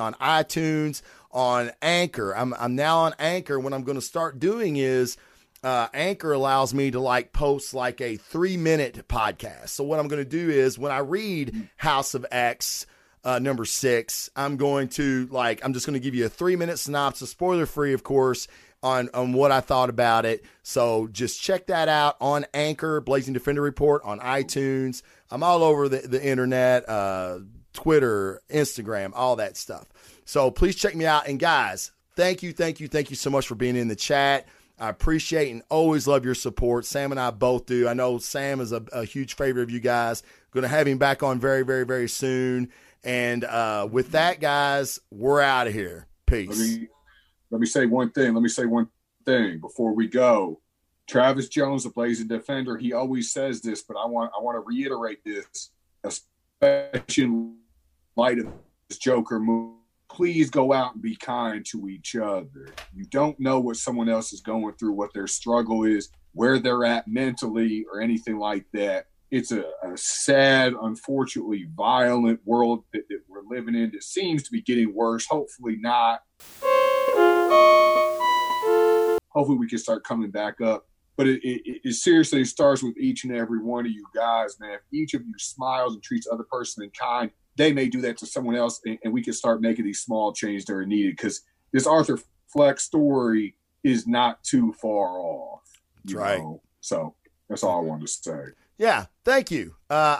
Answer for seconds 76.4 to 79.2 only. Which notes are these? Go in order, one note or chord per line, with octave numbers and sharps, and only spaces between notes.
C5 C#5
F4 G#4
D#5 C#6
B5
F4 A4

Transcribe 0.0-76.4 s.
on iTunes, on Anchor. I'm, I'm now on Anchor. What I'm going to start doing is uh, Anchor allows me to like post like a three minute podcast. So what I'm going to do is when I read House of X, uh, number six, I'm going to like, I'm just going to give you a three minute synopsis, spoiler free, of course, on, on what I thought about it. So just check that out on Anchor, Blazing Defender Report on iTunes. I'm all over the, the internet, uh, Twitter, Instagram, all that stuff. So please check me out. And guys, thank you, thank you, thank you so much for being in the chat. I appreciate and always love your support. Sam and I both do. I know Sam is a, a huge favorite of you guys. Going to have him back on very, very, very soon. And uh, with that, guys, we're out of here. Peace. Let me, say one thing. Let me say one thing before we go. Travis Jones, the blazing defender, he always says this, but I want I want to reiterate this, especially in light of this Joker move. Please go out and be kind to each other. You don't know what someone else is going through, what their struggle is, where they're at mentally, or anything like that. It's a, a sad, unfortunately violent world that, that we're living in. It seems to be getting worse. Hopefully not.